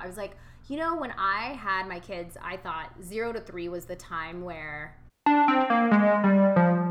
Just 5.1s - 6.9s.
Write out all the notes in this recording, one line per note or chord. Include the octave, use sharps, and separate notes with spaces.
D4
C4
A#3
G#3
G3
F3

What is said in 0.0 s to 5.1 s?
I was like, you know, when I had my kids, I thought zero to three was the time where